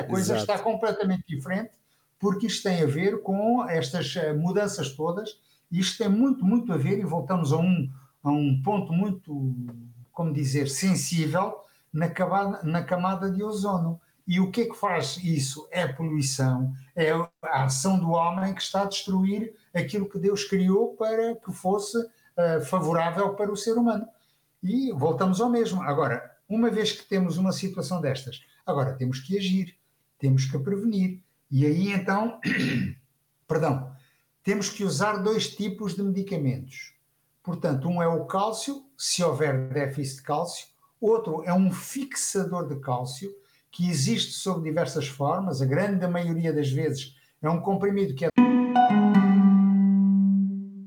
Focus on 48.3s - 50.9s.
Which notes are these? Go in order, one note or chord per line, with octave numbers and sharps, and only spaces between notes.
B3
F#5
G#3
G3